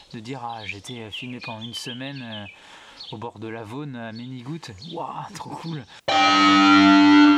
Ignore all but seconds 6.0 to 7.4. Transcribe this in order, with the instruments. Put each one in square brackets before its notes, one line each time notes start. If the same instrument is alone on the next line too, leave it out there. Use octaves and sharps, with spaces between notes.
[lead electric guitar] D4 G5